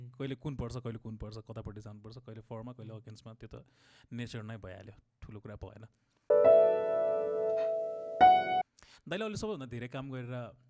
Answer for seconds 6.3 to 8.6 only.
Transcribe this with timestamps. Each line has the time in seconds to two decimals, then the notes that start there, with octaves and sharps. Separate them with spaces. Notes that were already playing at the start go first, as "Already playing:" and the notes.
Already playing: A4 B4 D5
6.44 E5
8.21 F#5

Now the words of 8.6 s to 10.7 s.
दाइले अहिले सबैभन्दा धेरै काम गरेर